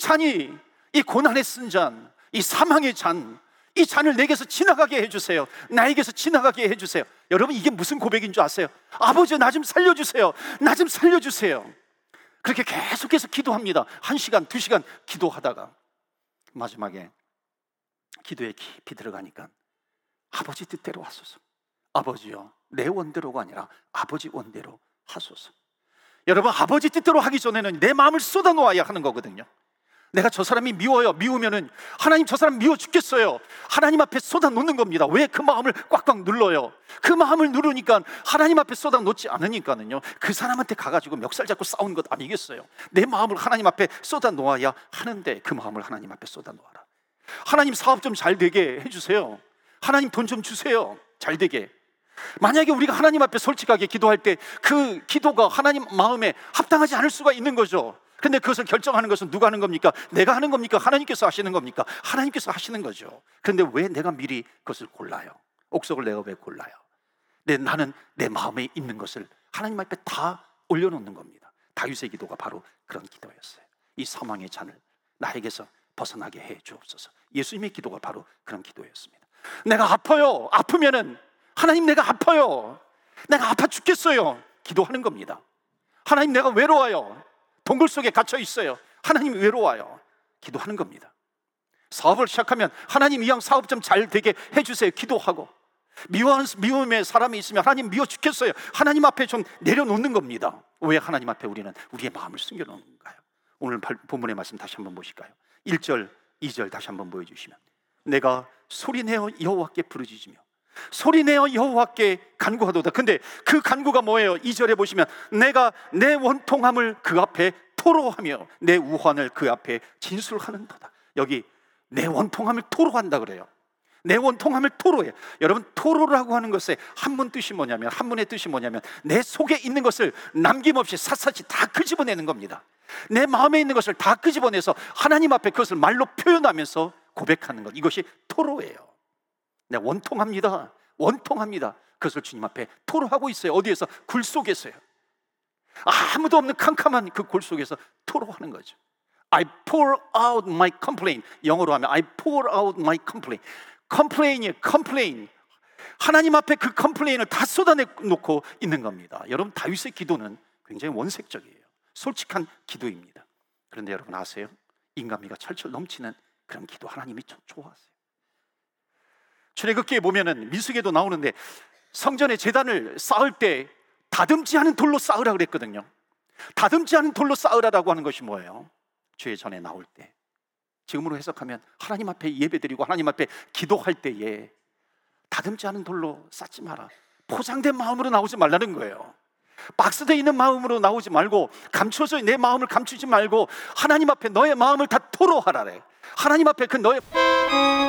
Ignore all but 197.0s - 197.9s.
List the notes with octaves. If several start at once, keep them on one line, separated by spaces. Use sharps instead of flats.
E4 C5
C#4 D#6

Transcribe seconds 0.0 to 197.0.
잔이 이 고난의 쓴 잔, 이 사망의 잔, 이 잔을 내게서 지나가게 해주세요. 나에게서 지나가게 해주세요. 여러분 이게 무슨 고백인 줄 아세요? 아버지 나좀 살려주세요. 나좀 살려주세요. 그렇게 계속해서 기도합니다. 한 시간, 두 시간 기도하다가 마지막에 기도에 깊이 들어가니까 아버지 뜻대로 하소서. 아버지요, 내 원대로가 아니라 아버지 원대로 하소서. 여러분, 아버지 뜻대로 하기 전에는 내 마음을 쏟아 놓아야 하는 거거든요. 내가 저 사람이 미워요. 미우면은 하나님 저 사람 미워 죽겠어요. 하나님 앞에 쏟아 놓는 겁니다. 왜그 마음을 꽉꽉 눌러요? 그 마음을 누르니까 하나님 앞에 쏟아 놓지 않으니까는요. 그 사람한테 가가지고 멱살 잡고 싸운 것 아니겠어요? 내 마음을 하나님 앞에 쏟아 놓아야 하는데 그 마음을 하나님 앞에 쏟아 놓아라. 하나님 사업 좀잘 되게 해주세요. 하나님 돈좀 주세요. 잘 되게. 만약에 우리가 하나님 앞에 솔직하게 기도할 때그 기도가 하나님 마음에 합당하지 않을 수가 있는 거죠. 근데 그것을 결정하는 것은 누가 하는 겁니까? 내가 하는 겁니까? 하나님께서 하시는 겁니까? 하나님께서 하시는 거죠. 그런데 왜 내가 미리 그것을 골라요? 옥석을 내가 왜 골라요? 내, 나는 내 마음에 있는 것을 하나님 앞에 다 올려놓는 겁니다. 다윗의 기도가 바로 그런 기도였어요. 이 사망의 잔을 나에게서 벗어나게 해 주옵소서. 예수님의 기도가 바로 그런 기도였습니다. 내가 아파요. 아프면은 하나님 내가 아파요. 내가 아파 죽겠어요. 기도하는 겁니다. 하나님 내가 외로워요. 동굴 속에 갇혀 있어요. 하나님이 외로워요. 기도하는 겁니다. 사업을 시작하면 하나님 이왕 사업 좀잘 되게 해주세요. 기도하고 미워하는 미움의 사람이 있으면 하나님 미워 죽겠어요. 하나님 앞에 좀 내려놓는 겁니다. 왜 하나님 앞에 우리는 우리의 마음을 숨겨놓는가요? 오늘 본문의 말씀 다시 한번 보실까요? 1절, 2절 다시 한번 보여주시면 내가 소리내어 여호와께 부르짖으며 소리내어 여호와께 간구하도다. 근데 그 간구가 뭐예요? 2절에 보시면 내가 내 원통함을 그 앞에 토로하며 내 우환을 그 앞에 진술하는도다. 여기 내 원통함을 토로한다 그래요. 내 원통함을 토로해. 여러분 토로라고 하는 것의 한문 뜻이 뭐냐면 한문의 뜻이 뭐냐면 내 속에 있는 것을 남김없이 샅샅이 다 끄집어내는 겁니다. 내 마음에 있는 것을 다 끄집어내서 하나님 앞에 그것을 말로 표현하면서 고백하는 것. 이것이 토로예요. 내 원통합니다. 원통합니다. 그것을 주님 앞에 토로하고 있어요. 어디에서? 굴 속에서요. 아무도 없는 캄캄한 그골 속에서 토로하는 거죠. I pour out my complaint. 영어로 하면 I pour out my complaint. complain이 complain. 하나님 앞에 그 컴플레인을 다 쏟아내놓고 있는 겁니다. 여러분 다윗의 기도는 굉장히 원색적이에요. 솔직한 기도입니다. 그런데 여러분 아세요? 인간미가 철철 넘치는 그런 기도 하나님이 좋아하세요. 출애굽기에 보면은 민수기에도 나오는데 성전의 재단을 쌓을 때 다듬지 않은 돌로 쌓으라 그랬거든요. 다듬지 않은 돌로 쌓으라라고 하는 것이 뭐예요? 죄 전에 나올 때. 지금으로 해석하면 하나님 앞에 예배드리고 하나님 앞에 기도할 때에 다듬지 않은 돌로 쌓지 마라. 포장된 마음으로 나오지 말라는 거예요. 박스되어 있는 마음으로 나오지 말고 감춰서 내 마음을 감추지 말고 하나님 앞에 너의 마음을 다 토로하라래. 하나님 앞에 그 너의